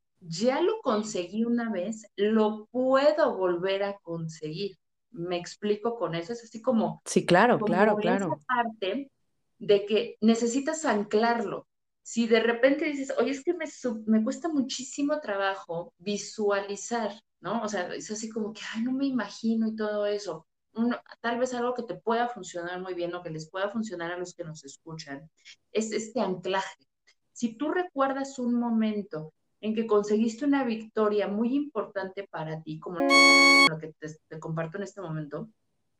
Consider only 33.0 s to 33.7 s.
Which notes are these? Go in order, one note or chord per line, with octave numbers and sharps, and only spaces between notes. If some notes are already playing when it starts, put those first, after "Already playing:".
Already playing: C#4 F4
C#6